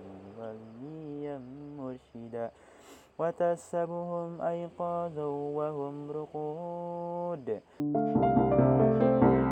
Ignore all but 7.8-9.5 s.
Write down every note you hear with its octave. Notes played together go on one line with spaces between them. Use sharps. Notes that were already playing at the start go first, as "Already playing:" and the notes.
Already playing: D3
A3 F5
C2
F5
C2
D5
C3
A3
C4
C2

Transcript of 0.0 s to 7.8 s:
وليا مرشدا. وتسبهم أيقاظا وهم رقود.